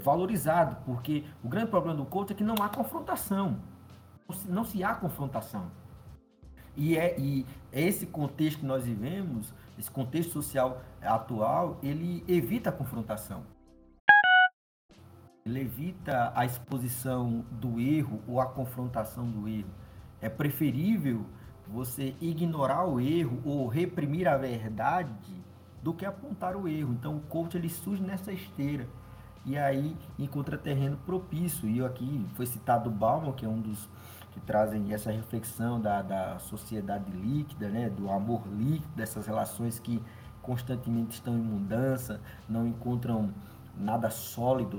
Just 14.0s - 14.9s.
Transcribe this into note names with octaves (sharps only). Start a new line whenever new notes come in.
G#5
F#5